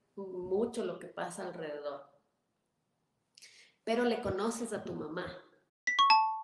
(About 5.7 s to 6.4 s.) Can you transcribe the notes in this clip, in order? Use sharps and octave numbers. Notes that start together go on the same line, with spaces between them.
B6
C#6
A5